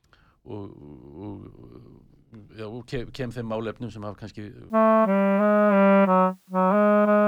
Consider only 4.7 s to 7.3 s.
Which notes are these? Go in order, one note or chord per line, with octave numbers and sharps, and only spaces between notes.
A3
G3
G#3
G3
F#3
F#3
G#3
G#3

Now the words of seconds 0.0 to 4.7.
og kem, þeim málefnum sem hafa kannski